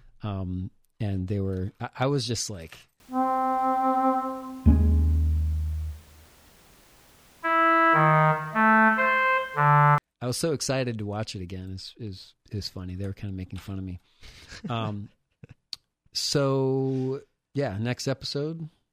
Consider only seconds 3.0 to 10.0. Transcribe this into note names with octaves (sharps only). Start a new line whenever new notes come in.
C4
D#2 G#3 A#3 C#4
E4
D#3
A3
C5
D3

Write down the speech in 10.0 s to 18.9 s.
I was so excited to watch it again. Is is is funny. They were kind of making fun of me. Um, so yeah, next episode,